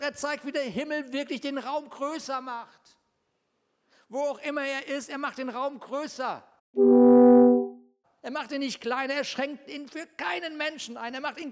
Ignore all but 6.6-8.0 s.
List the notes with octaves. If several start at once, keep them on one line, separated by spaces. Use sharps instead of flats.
B3 G4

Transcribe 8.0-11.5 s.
Er macht ihn nicht kleiner, er schränkt ihn für keinen Menschen ein, er macht ihn